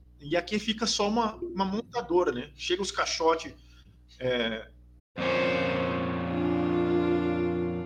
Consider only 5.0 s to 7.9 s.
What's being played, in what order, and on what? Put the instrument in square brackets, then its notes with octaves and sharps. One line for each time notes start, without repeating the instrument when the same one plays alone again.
[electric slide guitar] F2 A#2 C#4 [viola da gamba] C5
[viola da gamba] D4 F4